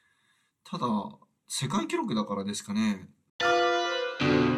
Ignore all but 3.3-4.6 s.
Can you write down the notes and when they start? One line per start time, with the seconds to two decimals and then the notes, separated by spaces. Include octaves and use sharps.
3.41 F4 B4 D6 F6 A6
3.86 C5
4.21 F2 B2 D3